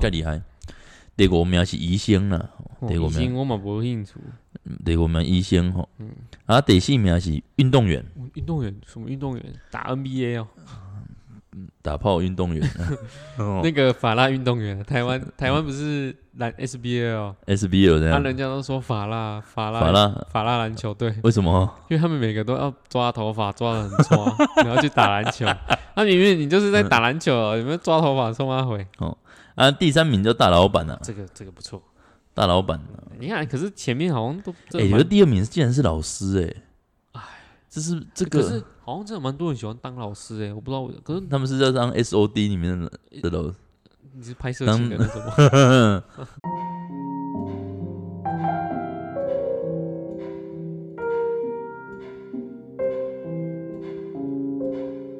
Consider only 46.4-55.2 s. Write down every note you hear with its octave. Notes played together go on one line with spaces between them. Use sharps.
F3 A#5
C#3
G2
F3
E3 G5
G5
F5
C3 E5
G3 C#5
C5
A#4
C5
E3
G3
E3
G3 A#4
C3
G3
C3
G3 C5
E3
G3
C#3
G3 C5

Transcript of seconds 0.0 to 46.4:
太厉害。第五名是医生啦，哦第五名我嘛无兴趣。第五名医生吼，嗯啊，第四名是运动员，运动员什么运动员？打 NBA 哦，打炮运动员。哦。那个法拉运动员，台湾 台湾不是篮 SBL 哦，，SBL 的啊，人家都说法拉法拉法拉，法拉篮球队，为什么？因为他们每个都要抓头发，抓的很抓， 然后去打篮球。那明明你就是在打篮球哦，有没有抓头发送他回？啊，第三名叫大老板啊，这个这个不错。大老板。啊，你看，可是前面好像都哎、欸，真的蛮有的第二名竟然是老师哎、这是这可是个，好像真的蛮多人喜欢当老师哎，我不知道为，可是他们是在当 SOD 里面的的老，你是拍摄型的那种吗？